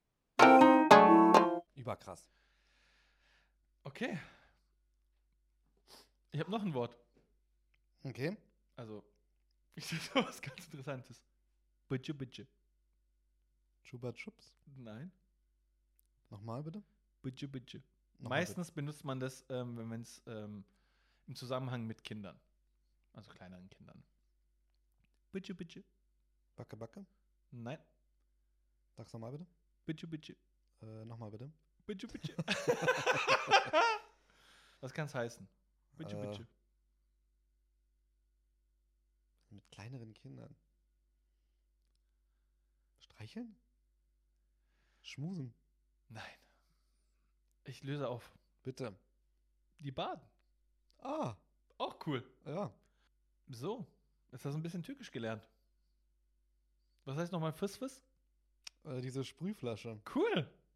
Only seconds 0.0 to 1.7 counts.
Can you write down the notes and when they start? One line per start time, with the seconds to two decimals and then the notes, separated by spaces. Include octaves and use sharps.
0.39 E3 C4 F4 A4 A#4 G5
0.61 D#4
0.91 F#3 G#3 A3 D4 G#4
1.08 E4
1.34 E3 F3 F5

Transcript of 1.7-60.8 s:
Überkrass. Okay. Ich habe noch ein Wort. Okay. Also, ich sag noch was ganz Interessantes. Budge, budge. Chupa Chups. Nein, Nochmal bitte. budge, budge. Nochmal Meistens benutzt man das, ähm, wenn es ähm, im Zusammenhang mit Kindern, also kleineren Kindern. Budge. bitte. Backe, Backe. Nein, Sag's nochmal bitte. budge, budge. Äh, nochmal bitte. Budge, budge. was kann es heißen? Budge, Äh. budge. Mit kleineren Kindern. Streicheln? Schmusen. Nein. Ich löse auf. Bitte. Die baden. Ah, Auch cool. ja. So, jetzt hast du ein bisschen Türkisch gelernt. Was heißt nochmal Fissfiss? Äh, diese Sprühflasche. Cool.